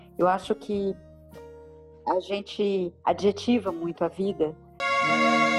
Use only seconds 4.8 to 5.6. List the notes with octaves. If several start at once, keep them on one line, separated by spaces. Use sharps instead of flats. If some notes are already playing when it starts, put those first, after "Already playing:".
Already playing: C#5 F5
D#3 A#3